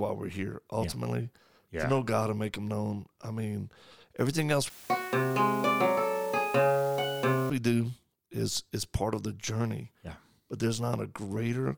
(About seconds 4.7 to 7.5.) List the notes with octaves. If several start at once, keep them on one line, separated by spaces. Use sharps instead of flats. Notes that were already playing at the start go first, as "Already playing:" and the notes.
F#4
C3
G#3
D5
F#3
A4
G#4
C#3
F#5
C3